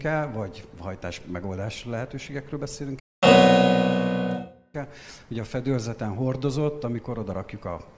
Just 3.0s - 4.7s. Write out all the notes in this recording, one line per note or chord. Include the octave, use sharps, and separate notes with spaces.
C2 B2 F#3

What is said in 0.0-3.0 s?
el, vagy hajtás megoldás lehetőségekről beszélünk